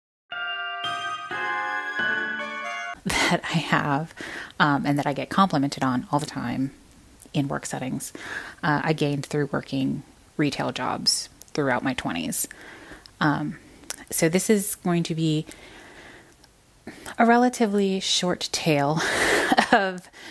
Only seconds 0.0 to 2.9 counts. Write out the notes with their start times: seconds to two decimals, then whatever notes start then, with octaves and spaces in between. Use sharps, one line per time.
0.32 G4 F5
0.84 D#6 G7
1.31 D4 F#4 G#4 C5 G#6
1.99 A3 F#6
2.39 D5 C#6
2.64 G#4 F5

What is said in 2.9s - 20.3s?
that I have um, and that I get complimented on all the time in work settings, uh, I gained through working retail jobs throughout my 20s. Um, so this is going to be a relatively short tale of